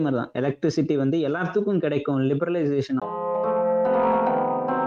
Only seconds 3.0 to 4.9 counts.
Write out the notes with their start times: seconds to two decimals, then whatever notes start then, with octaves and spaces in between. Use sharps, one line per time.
3.02 F3 G#3
3.34 G#3
3.43 F3 A3
3.85 C3 B3
3.94 A#3
4.03 A3
4.12 A#3
4.26 D#3 B3
4.68 F#3 C4